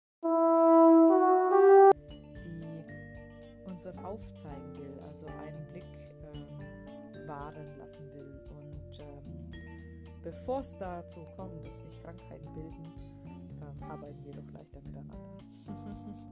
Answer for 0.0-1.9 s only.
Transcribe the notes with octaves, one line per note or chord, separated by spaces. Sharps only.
E4
F#4
G4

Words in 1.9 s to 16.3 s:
die uns was aufzeigen will, also einen Blick ähm, wahren lassen will. Und ähm, bevor es dazu kommt, dass sich Krankheiten bilden, ähm, arbeiten wir doch leichter miteinander.